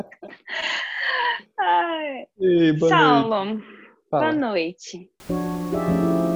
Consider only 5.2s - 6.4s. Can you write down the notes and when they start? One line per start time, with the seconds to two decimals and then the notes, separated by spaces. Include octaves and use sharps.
5.29 F3 D4 F#4 C#5
5.72 D#4 F4 G4 G#4 D5 E5
5.88 F3 A3 C#4
6.02 E4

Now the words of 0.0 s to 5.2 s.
Ai. Ei, boa Saulo, noite. boa noite.